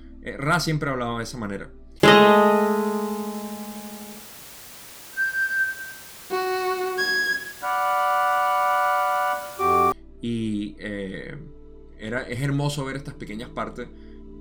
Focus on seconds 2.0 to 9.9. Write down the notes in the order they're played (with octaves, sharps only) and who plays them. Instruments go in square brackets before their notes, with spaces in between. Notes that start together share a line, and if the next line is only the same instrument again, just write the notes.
[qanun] G#3 A3 D#5
[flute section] G6
[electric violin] F#4
G#6
[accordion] D5 F#5 B5 F6 F#6
F2 F#4 G4 D6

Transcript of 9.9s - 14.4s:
Y eh, era, es hermoso ver estas pequeñas partes